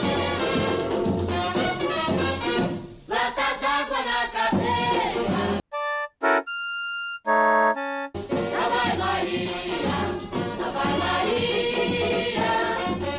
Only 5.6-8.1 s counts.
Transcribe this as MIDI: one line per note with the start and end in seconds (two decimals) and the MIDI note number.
5.73 6.04 74
5.73 6.04 81
6.23 6.38 61
6.23 6.38 64
6.23 6.38 66
6.23 6.38 69
6.23 6.38 70
6.47 7.16 89
7.27 7.71 57
7.27 7.71 63
7.27 7.71 73
7.76 8.05 61
7.76 8.05 81